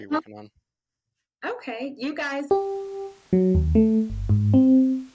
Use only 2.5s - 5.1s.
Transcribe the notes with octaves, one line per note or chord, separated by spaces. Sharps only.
G4
F#3
D#2
A3
G1
G#2
C4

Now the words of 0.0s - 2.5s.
you working on? Okay, you guys